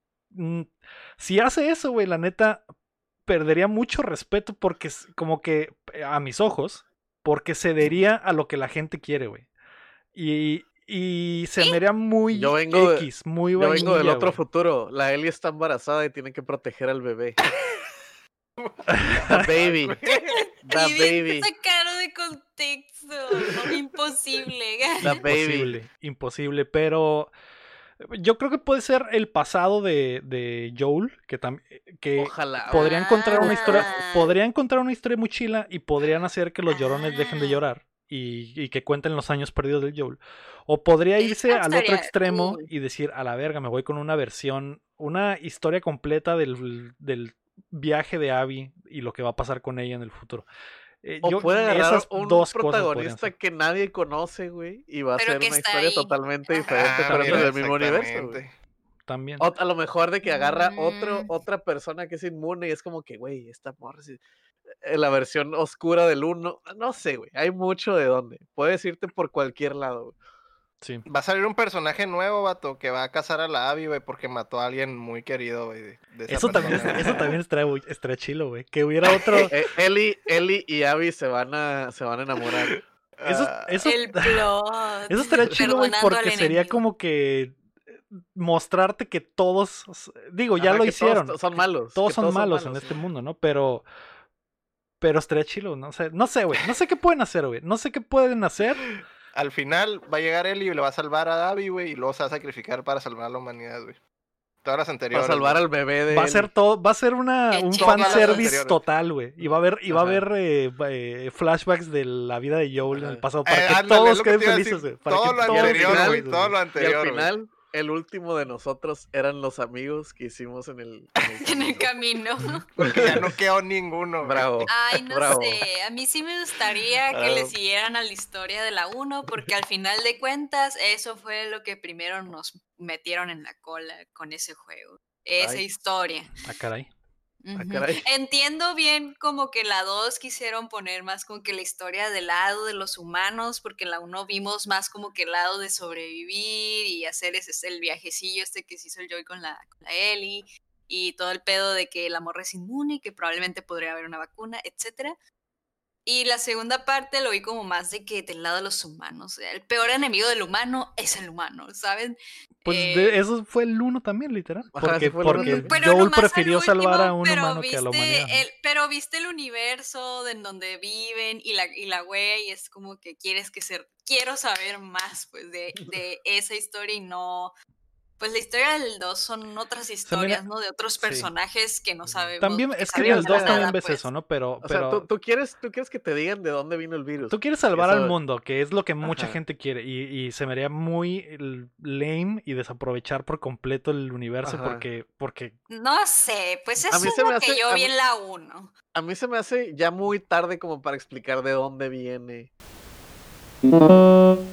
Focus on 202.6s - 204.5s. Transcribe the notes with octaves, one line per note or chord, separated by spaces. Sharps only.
C3
E3
D#3
F#3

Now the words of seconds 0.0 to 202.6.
Mm, Si hace eso, güey, la neta, perdería mucho respeto porque es como que, eh, a mis ojos, porque cedería a lo que la gente quiere, güey. Y, y se me haría muy Yo vengo de- X, muy Yo vengo del otro futuro. La Ellie está embarazada y tiene que proteger al bebé. The baby. The baby. Sacaron de contexto. imposible. The baby. Imposible, imposible, pero yo creo que puede ser el pasado de, de Joel, que también que Ojalá. podría encontrar una historia, podría encontrar una historia muy chila y podrían hacer que los llorones dejen de llorar y, y que cuenten los años perdidos del Joel. O podría irse al otro extremo y decir, a la verga, me voy con una versión, una historia completa del, del viaje de Abby y lo que va a pasar con ella en el futuro. Eh, O yo- puede agarrar esas un dos protagonista que nadie conoce, güey, y va a Pero ser una historia ahí. totalmente Ajá. diferente, Ah, pero del mismo universo. güey. También. O a lo mejor de que agarra otro, Mm. otra persona que es inmune y es como que, güey, esta morra eh, la versión oscura del uno, no sé, güey, hay mucho de dónde. Puedes irte por cualquier lado. güey. Sí. Va a salir un personaje nuevo, vato, que va a casar a la Abby, güey, porque mató a alguien muy querido, güey. Eso también, persona, eso también estaría chilo, güey. Que hubiera otro. Eh, Ellie, Ellie y Abby se van a, se van a enamorar. Eso, Ah, eso, El plot. eso estaría chido, güey, porque sería como que eh, mostrarte que todos. Digo, ya Ajá, lo que todos hicieron. son malos. Todos son malos en este mundo, ¿no? Pero. Pero estaría chido, no sé. No sé, güey. No sé qué pueden hacer, güey. No sé qué pueden hacer. Al final va a llegar él y le va a salvar a Abby, güey, y luego se va a sacrificar para salvar a la humanidad, güey. Todas las Para anteriores. salvar güey. al bebé de Va a él. ser todo. Va a ser una, un fanservice total, güey. Y va a haber, y va a haber eh, eh, flashbacks de la vida de Joel en el pasado. Para Eh, que ándale, es todos que queden felices, güey. Para Todo que lo anterior, güey. Todo lo Y anterior. al güey. final, el último de nosotros eran los amigos que hicimos en el, en el camino. Porque ya no quedó ninguno. Bravo. Ay, no Bravo. sé. A mí sí me gustaría que Ah. le siguieran a la historia de la 1, porque al final de cuentas, eso fue lo que primero nos metieron en la cola con ese juego. Esa Ay. historia. Ah, caray. Ah. Entiendo bien como que la 2 quisieron poner más como que la historia del lado de los humanos, porque en la 1 vimos más como que el lado de sobrevivir y hacer ese el viajecillo este que se hizo el Joy con la, con la Ellie y todo el pedo de que el amor es inmune y que probablemente podría haber una vacuna, etcétera. Y la segunda parte lo vi como más de que del lado de los humanos. El peor enemigo del humano es el humano, ¿saben? Pues Eh, de- eso fue el uno también, literal. Ajá, Porque, sí porque Joel prefirió salvar a un humano que a la viste humanidad. el- pero viste el universo de en donde viven y la, y la güey es como que quieres que ser, quiero saber más pues de, de esa historia y no, pues la historia del 2 son otras historias, ¿no? De otros sí. personajes que no sabemos. También, es que en el 2 nada, también ves pues. eso, ¿no? Pero, O sea, pero ¿tú, tú quieres, tú quieres que te digan de dónde vino el virus. Tú quieres salvar al mundo, que es lo que mucha Ajá. gente quiere. Y, y se me haría muy lame y desaprovechar por completo el universo Ajá. porque, porque No sé, pues eso es lo que yo vi mí- en la 1. A mí se me hace ya muy tarde como para explicar de dónde viene.